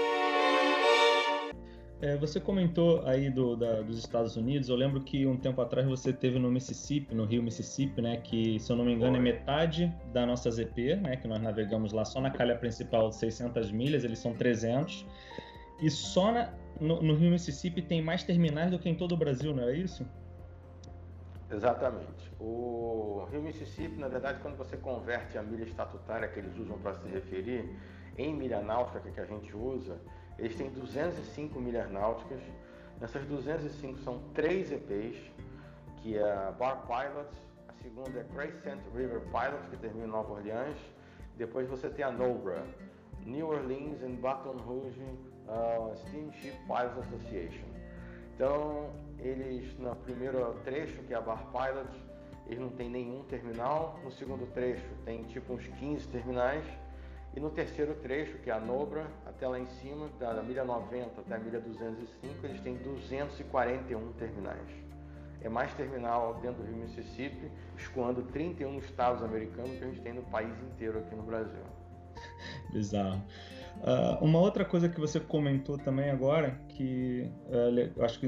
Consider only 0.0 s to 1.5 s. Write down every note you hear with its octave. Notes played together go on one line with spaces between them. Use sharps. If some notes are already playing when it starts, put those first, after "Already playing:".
Already playing: D4 F#4 A4 A#4
C5
A#4 D5